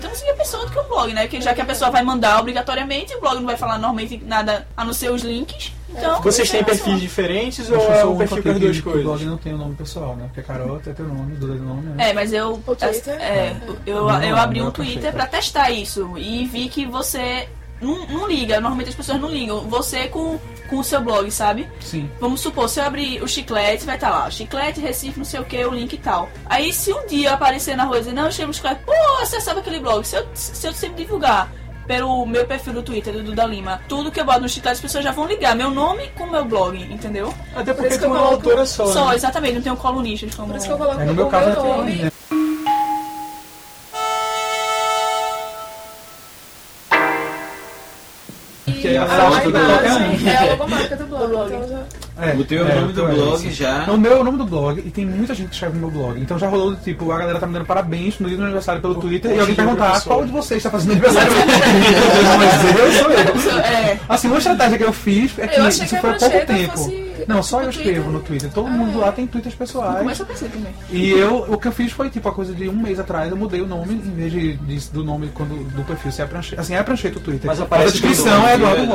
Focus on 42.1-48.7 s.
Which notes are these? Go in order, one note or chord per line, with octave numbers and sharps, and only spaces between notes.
D#4
G#5
A4 E5 F#5
D#3 E4 G4 C5 A5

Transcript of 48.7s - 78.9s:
Porque e a a foto do blog é imagem um. é a logomarca do blog. Então já... É, O teu é, nome o do teu é blog já. O meu é o nome do blog e tem muita gente que escreve no meu blog. Então já rolou do tipo, a galera tá me dando parabéns no dia do aniversário pelo Twitter e alguém perguntar qual de vocês está fazendo aniversário. Mas eu sou eu. É, Assim, uma estratégia que eu fiz é que isso foi há pouco tempo. fosse Não, só eu escrevo Twitter. no Twitter. Todo mundo lá tem Twitters pessoais. começa a também. E eu, o que eu fiz foi, tipo, a coisa de um mês atrás, eu mudei o nome, em vez de, de- do nome quando, do perfil ser a prancheta. Assim, é a prancheta o Twitter. Mas a descrição é Eduardo né?